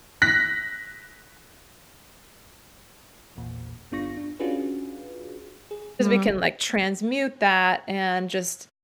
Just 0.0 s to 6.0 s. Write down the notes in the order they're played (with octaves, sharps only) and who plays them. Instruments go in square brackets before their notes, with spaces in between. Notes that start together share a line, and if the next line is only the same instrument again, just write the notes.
[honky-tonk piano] F#6 A#6 B6
[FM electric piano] A1 E2 A#2
G1 B3 D4 F4 C#6 A#6
D4
C#4 D4 F4 F#4 G#4 B4
G#4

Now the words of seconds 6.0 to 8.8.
as we can mm-hmm. like transmute that and just